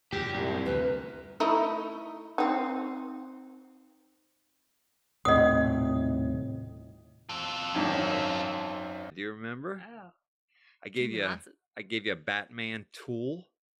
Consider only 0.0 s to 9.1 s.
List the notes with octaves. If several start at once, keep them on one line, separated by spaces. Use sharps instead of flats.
F#2 A#2 G4
C2
D2 B4
A3 D#4 E4
C4 D#4
D#1 A2 C3 D#5 D#6
F4 A4
G#1 F#2 D#3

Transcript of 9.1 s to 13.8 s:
Do you remember? Oh. I gave you a, I gave you a Batman tool.